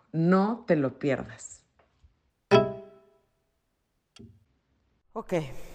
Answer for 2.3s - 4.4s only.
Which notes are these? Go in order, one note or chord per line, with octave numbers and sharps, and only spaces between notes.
G3 G#3 E4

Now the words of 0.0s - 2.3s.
No te lo pierdas.